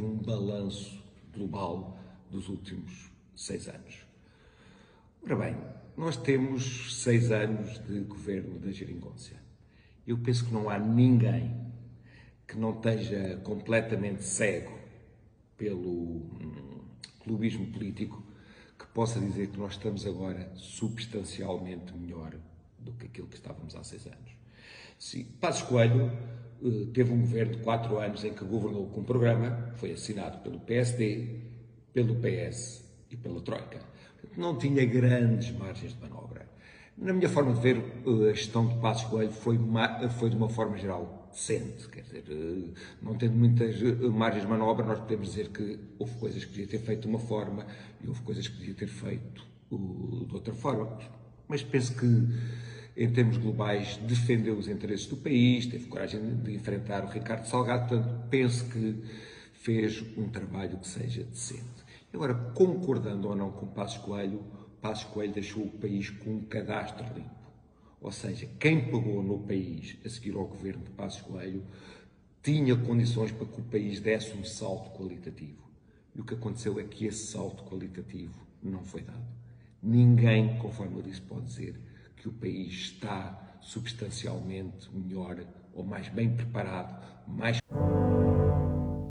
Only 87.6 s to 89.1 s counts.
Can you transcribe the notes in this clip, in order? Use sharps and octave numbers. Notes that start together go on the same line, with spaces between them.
G1 F2 D3 B3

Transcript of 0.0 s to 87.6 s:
um balanço global dos últimos seis anos. Ora bem, nós temos seis anos de governo da Geringonça. Eu penso que não há ninguém que não esteja completamente cego pelo hum, clubismo político que possa dizer que nós estamos agora substancialmente melhor do que aquilo que estávamos há seis anos. Sim, Passos Coelho eh, teve um governo de quatro anos em que governou com um programa, foi assinado pelo PSD, pelo PS e pela Troika. Não tinha grandes margens de manobra. Na minha forma de ver, eh, a gestão de Passos Coelho foi, foi de uma forma geral decente, quer dizer, eh, não tendo muitas margens de manobra, nós podemos dizer que houve coisas que podia ter feito de uma forma e houve coisas que podia ter feito de outra forma. Mas penso que em termos globais, defendeu os interesses do país, teve coragem de enfrentar o Ricardo Salgado, portanto, penso que fez um trabalho que seja decente. Agora, concordando ou não com Passos Coelho, Passos Coelho deixou o país com um cadastro limpo. Ou seja, quem pagou no país a seguir ao governo de Passos Coelho tinha condições para que o país desse um salto qualitativo. E o que aconteceu é que esse salto qualitativo não foi dado. Ninguém, conforme eu disse, pode dizer que o país está substancialmente melhor ou mais bem preparado, mais